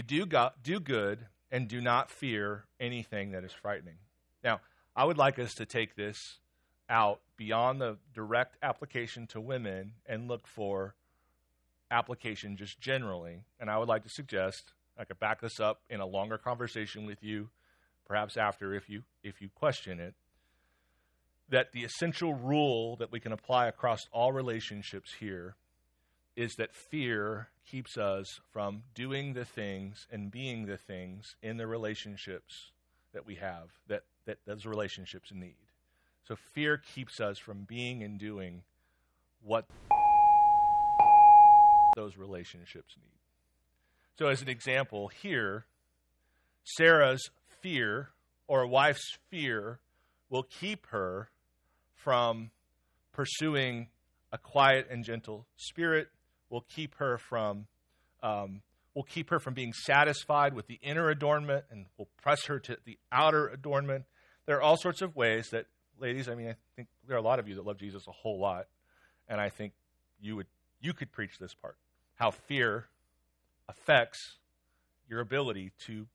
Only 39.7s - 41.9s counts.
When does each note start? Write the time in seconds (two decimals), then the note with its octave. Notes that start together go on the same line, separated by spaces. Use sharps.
39.91 G#5
41.00 G#5